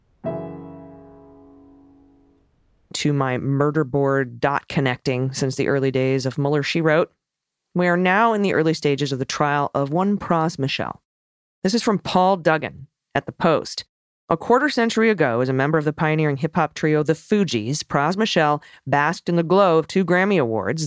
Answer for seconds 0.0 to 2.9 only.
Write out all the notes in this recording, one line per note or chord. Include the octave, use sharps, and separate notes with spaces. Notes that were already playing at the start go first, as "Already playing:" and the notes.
F#2 C#3 E3 E5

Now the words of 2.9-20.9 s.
to my murder board dot connecting since the early days of Mueller, she wrote, we are now in the early stages of the trial of one Pras Michel. This is from Paul Duggan at the Post. A quarter century ago, as a member of the pioneering hip hop trio The Fugees, Pras Michel basked in the glow of two Grammy Awards